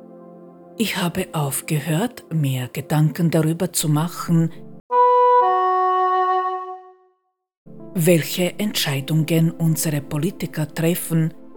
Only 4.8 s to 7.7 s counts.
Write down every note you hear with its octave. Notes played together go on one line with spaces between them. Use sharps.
B4
F#4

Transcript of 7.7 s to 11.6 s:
welche Entscheidungen unsere Politiker treffen,